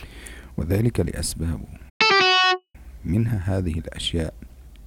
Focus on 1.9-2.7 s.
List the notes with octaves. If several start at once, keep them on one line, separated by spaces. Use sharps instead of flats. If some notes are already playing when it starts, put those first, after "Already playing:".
A4
G4
F#4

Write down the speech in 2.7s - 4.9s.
منها هذه الأشياء